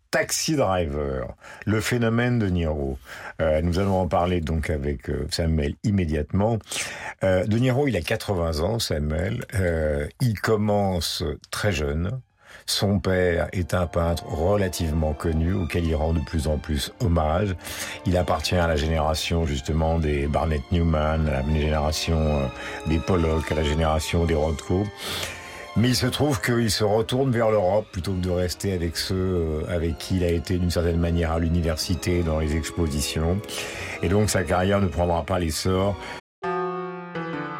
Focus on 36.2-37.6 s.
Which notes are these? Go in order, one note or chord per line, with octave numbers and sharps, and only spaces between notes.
F3 F#4
E3
D3